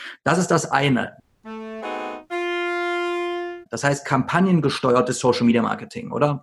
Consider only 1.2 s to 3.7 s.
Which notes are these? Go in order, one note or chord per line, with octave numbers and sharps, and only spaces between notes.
A3
A3 B3 C4 D#4 F#4 G#4
F4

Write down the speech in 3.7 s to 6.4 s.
Das heißt, kampagnengesteuertes Social Media Marketing, oder?